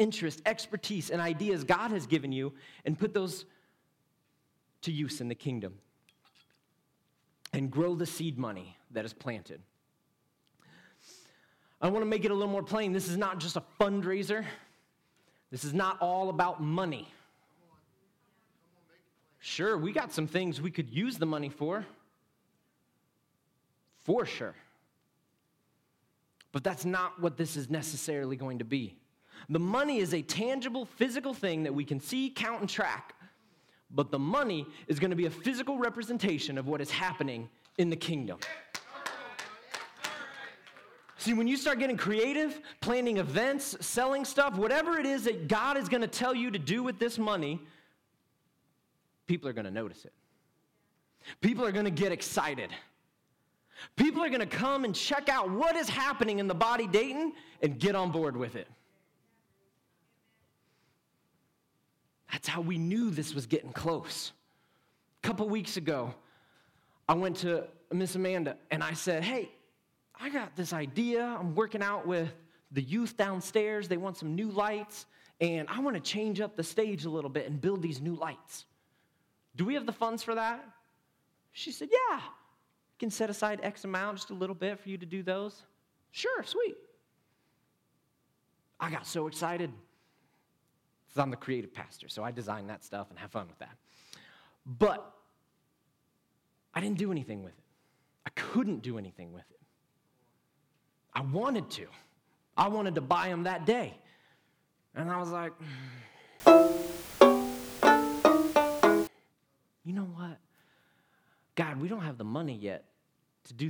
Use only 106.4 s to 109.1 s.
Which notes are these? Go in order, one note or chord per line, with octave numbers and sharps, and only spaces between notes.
F3 E4 E5
B3 G4 C#5
A#3 D4 A4
E3 D#4 D#5
D4
E3 G#3